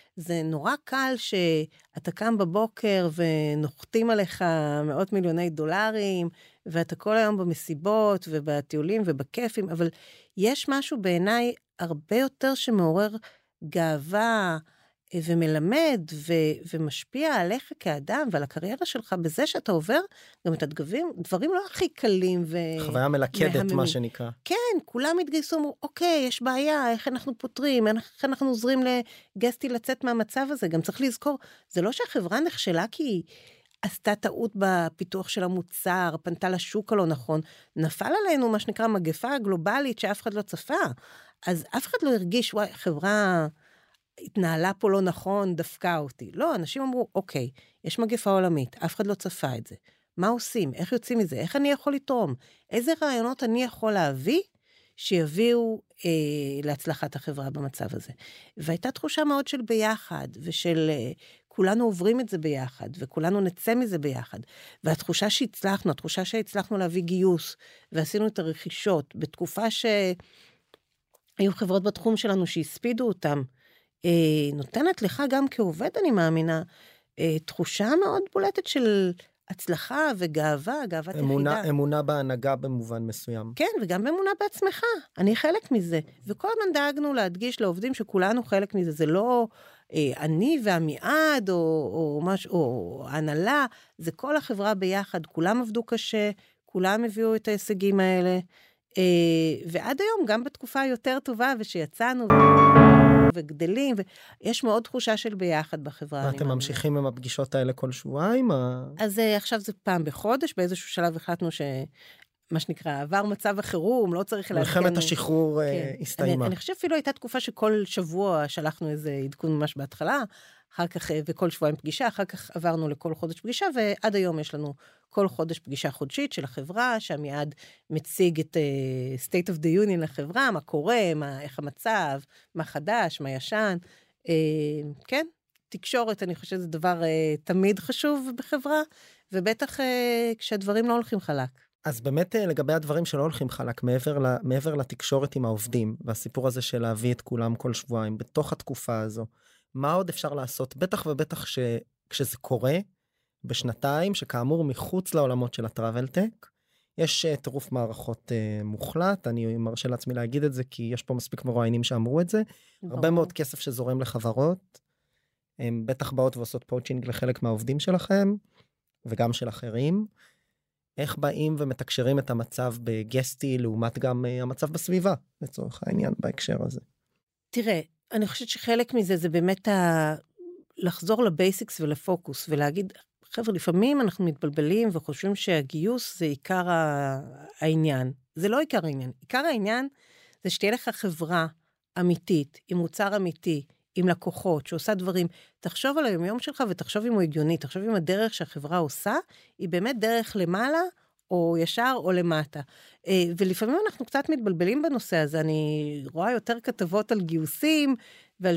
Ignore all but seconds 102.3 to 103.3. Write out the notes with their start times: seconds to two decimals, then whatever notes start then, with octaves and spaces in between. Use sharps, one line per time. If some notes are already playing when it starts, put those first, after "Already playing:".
Already playing: G2 D3 A3 C#4 D6
102.40 C#6
102.57 C#6
102.75 E1 D2 D3 A3 C#4